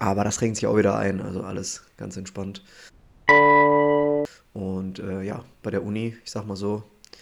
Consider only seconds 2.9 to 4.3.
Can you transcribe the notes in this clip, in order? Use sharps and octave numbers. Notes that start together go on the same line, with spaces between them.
D3 B5